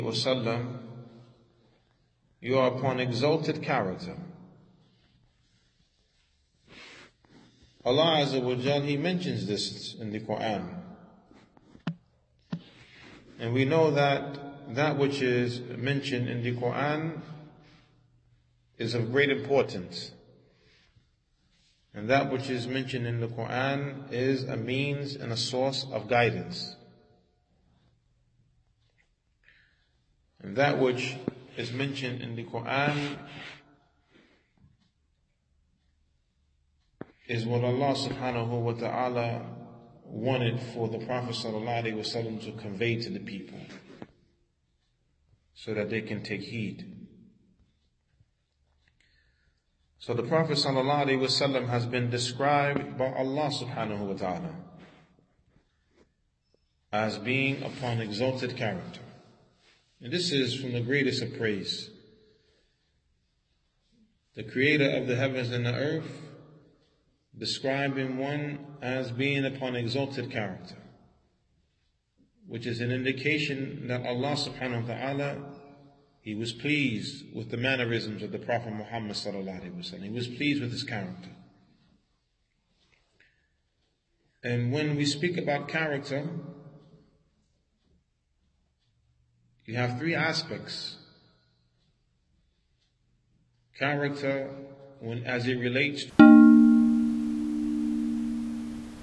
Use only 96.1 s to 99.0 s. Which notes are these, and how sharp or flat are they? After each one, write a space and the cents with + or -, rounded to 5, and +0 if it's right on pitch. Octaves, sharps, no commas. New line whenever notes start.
A#3 +0 D4 +40